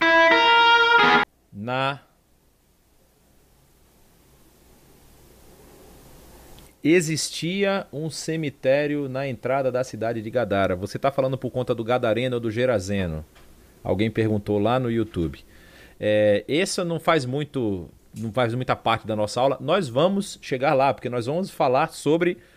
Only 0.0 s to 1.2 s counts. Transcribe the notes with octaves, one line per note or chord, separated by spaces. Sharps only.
E4
A#4
B3 G#4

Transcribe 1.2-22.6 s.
na existia um cemitério na entrada da cidade de Gadara. Você está falando por conta do Gadareno ou do Gerazeno? Alguém perguntou lá no YouTube. É, esse não faz muito não faz muita parte da nossa aula, nós vamos chegar lá, porque nós vamos falar sobre